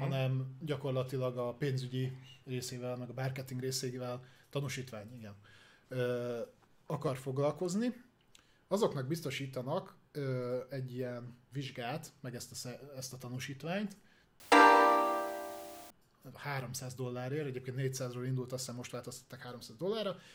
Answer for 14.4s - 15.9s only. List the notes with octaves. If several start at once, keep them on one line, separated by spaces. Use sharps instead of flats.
A#3 D4 E4 G4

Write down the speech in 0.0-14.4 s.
hanem gyakorlatilag a pénzügyi részével, meg a marketing részével, tanúsítvány, igen, ö, akar foglalkozni, azoknak biztosítanak ö, egy ilyen vizsgát, meg ezt a, ezt a tanúsítványt,